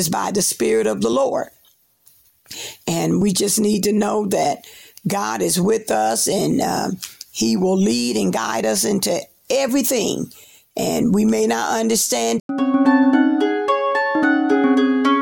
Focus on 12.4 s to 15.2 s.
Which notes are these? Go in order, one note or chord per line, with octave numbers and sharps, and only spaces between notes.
C#4
C4 C#5
C#4
C4 A5
C#4
D#4 F#5
G#4
C#5
A5
D#4
C#4 F#5
C#4 G#4
C4
G#4
C#4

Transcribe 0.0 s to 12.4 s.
it's by the Spirit of the Lord. And we just need to know that God is with us and uh, He will lead and guide us into everything and we may not understand